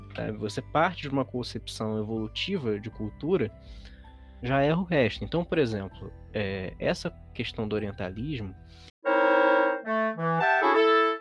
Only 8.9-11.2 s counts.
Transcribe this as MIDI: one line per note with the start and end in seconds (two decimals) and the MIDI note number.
9.05 9.77 60
9.05 9.77 63
9.05 9.77 64
9.05 9.77 70
9.05 9.77 72
9.05 9.77 73
9.84 10.09 57
10.17 10.39 52
10.40 10.60 67
10.40 10.60 76
10.40 10.60 78
10.40 10.60 79
10.40 10.60 81
10.61 10.73 61
10.61 10.73 62
10.61 10.73 64
10.61 10.73 66
10.61 10.73 68
10.61 10.73 69
10.74 11.11 64
10.74 11.11 69